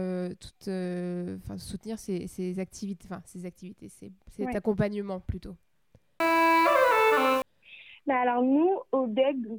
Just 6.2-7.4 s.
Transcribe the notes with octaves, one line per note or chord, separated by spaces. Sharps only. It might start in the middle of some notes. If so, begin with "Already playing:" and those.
Already playing: E4
D5
C5
B4
A4
D4
C4